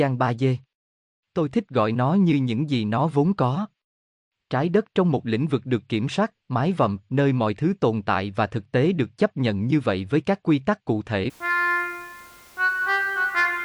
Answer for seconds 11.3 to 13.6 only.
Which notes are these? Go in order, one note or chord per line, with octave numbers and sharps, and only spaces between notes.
F4
F#4
G4
F#4
F4